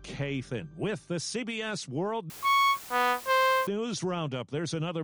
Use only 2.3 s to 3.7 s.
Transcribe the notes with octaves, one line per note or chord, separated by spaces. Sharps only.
C#6
B3
C5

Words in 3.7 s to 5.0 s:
News Roundup. There's another